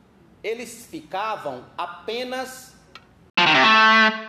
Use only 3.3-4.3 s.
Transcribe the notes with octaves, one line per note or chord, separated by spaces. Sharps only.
F3
D#3
C3
A3